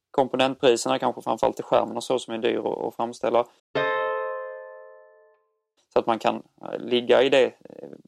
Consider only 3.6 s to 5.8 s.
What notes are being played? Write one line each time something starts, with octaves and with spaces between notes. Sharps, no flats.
A4 C5 D#5